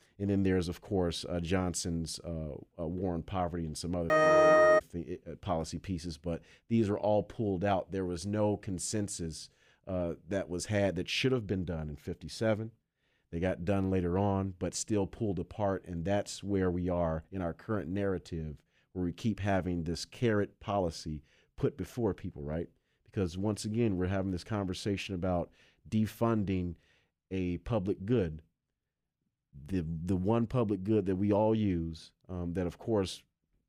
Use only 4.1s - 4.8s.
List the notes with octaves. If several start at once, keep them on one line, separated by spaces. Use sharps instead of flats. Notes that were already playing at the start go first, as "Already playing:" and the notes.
Already playing: D#3 D#5
F2
F2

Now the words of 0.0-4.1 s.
And then there's, of course, uh, Johnson's uh, uh, war on poverty and some other